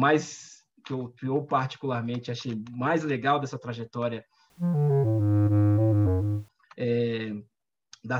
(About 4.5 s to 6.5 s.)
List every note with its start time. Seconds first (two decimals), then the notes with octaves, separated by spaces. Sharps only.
4.60 F3
4.74 D3
4.89 C#3
5.04 A2
5.19 G#2
5.48 G#2
5.78 A2
5.92 G#2
6.06 F#2
6.21 G#2